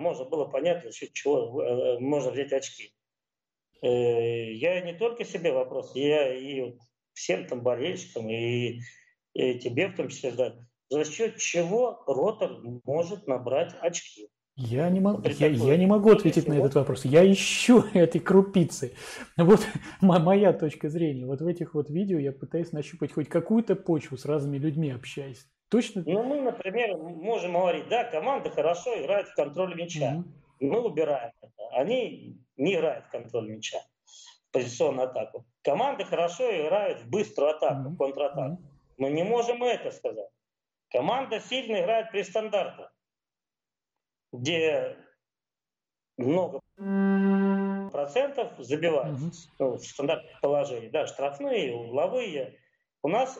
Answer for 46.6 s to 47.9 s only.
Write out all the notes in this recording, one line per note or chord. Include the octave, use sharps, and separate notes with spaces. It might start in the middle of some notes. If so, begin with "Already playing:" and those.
G3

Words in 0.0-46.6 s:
Можно было понятно, за чего э, можно взять очки. Э, я не только себе вопрос, я и всем там болельщикам, и, и тебе в том числе задать. За счет чего Ротор может набрать очки? Я не, могу, я, я не могу ответить на этот вопрос. Я ищу этой крупицы. Вот моя точка зрения. Вот в этих вот видео я пытаюсь нащупать хоть какую-то почву с разными людьми общаясь. Точно? Ну, мы, например, можем говорить, да, команда хорошо играет в контроль мяча. Mm-hmm. Мы убираем это. Они не играют в контроль мяча, в позиционную атаку. Команды хорошо играют в быструю атаку, mm-hmm. в контратаку. Mm-hmm. Мы не можем это сказать. Команда сильно играет при стандартах где много